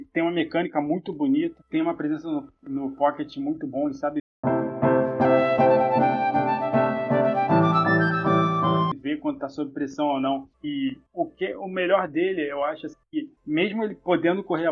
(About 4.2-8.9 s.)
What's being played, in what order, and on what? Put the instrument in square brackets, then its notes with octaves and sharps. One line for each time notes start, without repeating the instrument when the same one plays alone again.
[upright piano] C3 A3 C4 E4 C5
C3 A3 C4 E4 C5
[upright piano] C3 A3 C4 E4 C5 [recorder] E5 G5
[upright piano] C3 A3 C4 E4 C5 [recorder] G5
[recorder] A5
G5
A5
[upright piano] C3 A3 D4 [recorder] G5
[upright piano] C3 A3 D4 [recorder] G5
[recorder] A5
E5
[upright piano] C3 A3 D4 [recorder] E5
[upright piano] C3 A3 D4 [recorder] D5
[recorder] E5
G5
[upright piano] A2 E3 G3 [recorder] A5
[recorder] D6
E6
[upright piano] A2 E3 G3 [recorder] A6
[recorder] G6
E6
[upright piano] A2 E3 G3 [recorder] D6
[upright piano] A2 E3 G3 [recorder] C6